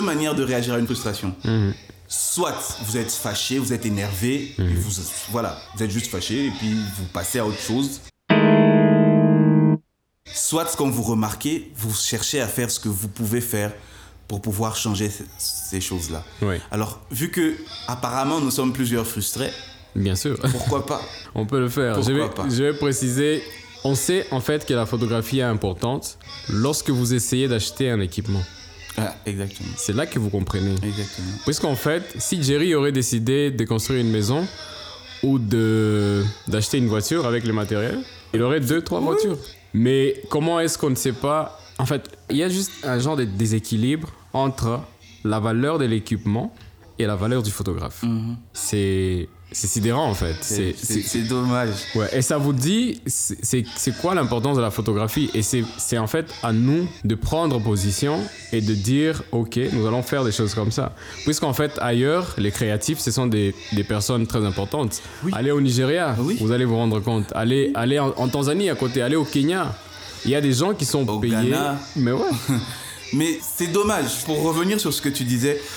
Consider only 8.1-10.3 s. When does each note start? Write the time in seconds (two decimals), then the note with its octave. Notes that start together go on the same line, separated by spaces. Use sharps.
8.30 D#3 G#3 A3 E4